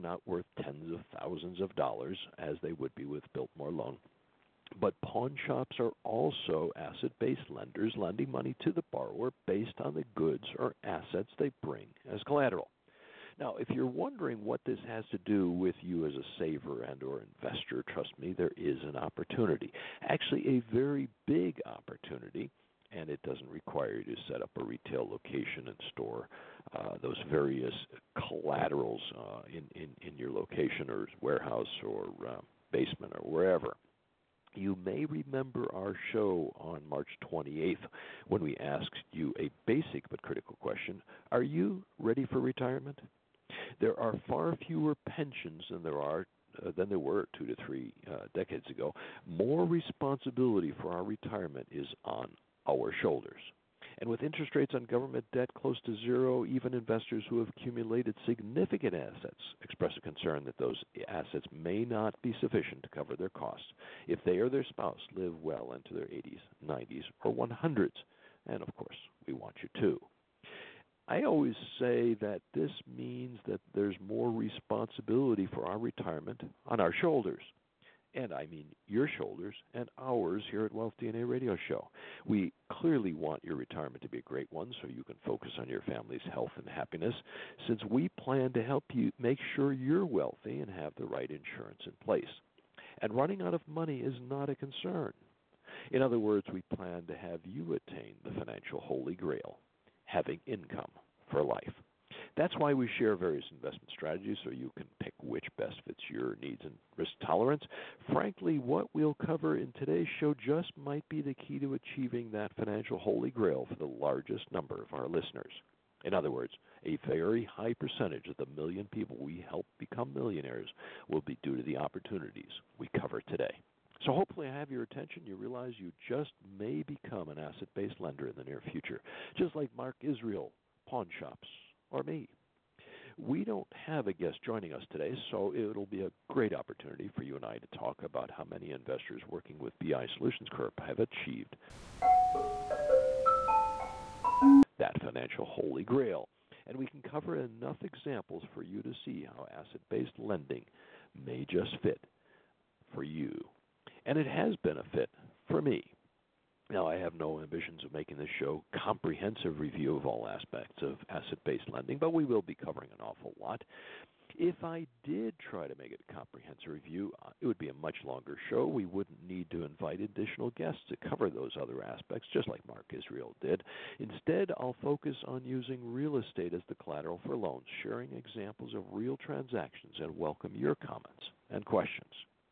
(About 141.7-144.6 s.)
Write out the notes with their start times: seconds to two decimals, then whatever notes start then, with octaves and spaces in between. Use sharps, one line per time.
142.02 F#5
142.35 G#4
142.71 D5
142.89 C5
143.26 E6
143.48 A5
143.80 G5
144.24 B5
144.42 C#4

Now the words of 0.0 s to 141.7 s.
not worth tens of thousands of dollars as they would be with Biltmore Loan. But pawn shops are also asset based lenders lending money to the borrower based on the goods or assets they bring as collateral. Now, if you're wondering what this has to do with you as a saver and or investor, trust me, there is an opportunity. Actually, a very big opportunity, and it doesn't require you to set up a retail location and store uh, those various collaterals uh, in, in, in your location or warehouse or uh, basement or wherever. You may remember our show on March 28th when we asked you a basic but critical question Are you ready for retirement? There are far fewer pensions than there are uh, than there were two to three uh, decades ago. More responsibility for our retirement is on our shoulders. And with interest rates on government debt close to zero, even investors who have accumulated significant assets express a concern that those assets may not be sufficient to cover their costs if they or their spouse live well into their 80s, 90s, or 100s. And of course, we want you to. I always say that this means that there's more responsibility for our retirement on our shoulders and I mean your shoulders and ours here at Wealth DNA Radio Show. We clearly want your retirement to be a great one so you can focus on your family's health and happiness, since we plan to help you make sure you're wealthy and have the right insurance in place. And running out of money is not a concern. In other words, we plan to have you attain the financial holy grail, having income for life. That's why we share various investment strategies so you can pick which best fits your needs and risk tolerance. Frankly, what we'll cover in today's show just might be the key to achieving that financial holy grail for the largest number of our listeners. In other words, a very high percentage of the million people we help become millionaires will be due to the opportunities we cover today. So hopefully I have your attention. You realize you just may become an asset based lender in the near future, just like Mark Israel, pawn shops, or me. We don't have a guest joining us today, so it'll be a great opportunity for you and I to talk about how many investors working with BI Solutions Corp have achieved